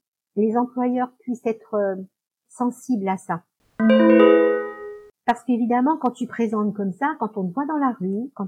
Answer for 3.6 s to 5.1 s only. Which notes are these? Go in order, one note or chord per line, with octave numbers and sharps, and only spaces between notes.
A3
C5
E4
B4
G#4